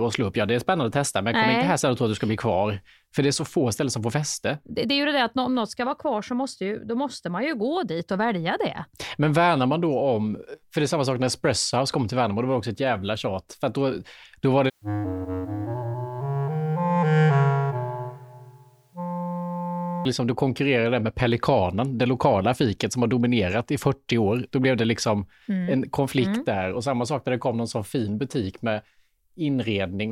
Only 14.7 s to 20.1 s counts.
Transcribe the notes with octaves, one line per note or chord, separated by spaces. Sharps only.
G#2
F#2
F#2
G#2
A#2
B2
A#2
B2
C#3
D#3
F3
D#3
C#3
B2
F3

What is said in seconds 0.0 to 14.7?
och slå upp, ja det är spännande att testa, men kom Nej. inte här sen och tro att du ska bli kvar. För det är så få ställen som får fäste. Det, det är ju det där att om något ska vara kvar så måste, ju, då måste man ju gå dit och välja det. Men värnar man då om, för det är samma sak när Espresso House kom till Värnamo, det var också ett jävla tjat. För att då, då var det